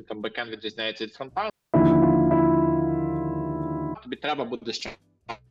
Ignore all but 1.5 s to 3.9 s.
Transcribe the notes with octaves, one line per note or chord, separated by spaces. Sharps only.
D#2 D3 F3 E4
F4
E4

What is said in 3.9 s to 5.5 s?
Тобі треба буде з